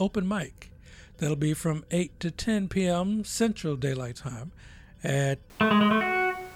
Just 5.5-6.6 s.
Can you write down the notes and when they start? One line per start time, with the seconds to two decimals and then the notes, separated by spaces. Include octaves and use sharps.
5.61 A3
5.71 G#3
5.81 G#3
5.91 A3
6.01 F#4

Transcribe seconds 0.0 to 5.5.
Open Mic. That'll be from 8 to 10 p.m. Central Daylight Time at